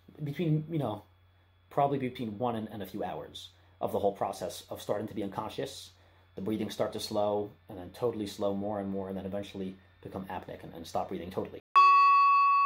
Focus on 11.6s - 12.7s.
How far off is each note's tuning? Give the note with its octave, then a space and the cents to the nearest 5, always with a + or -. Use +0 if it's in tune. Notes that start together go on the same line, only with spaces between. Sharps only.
C#6 +20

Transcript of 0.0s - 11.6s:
Between, you know, probably between one and, and a few hours of the whole process of starting to be unconscious, the breathing start to slow, and then totally slow more and more, and then eventually become apneic and, and stop breathing totally.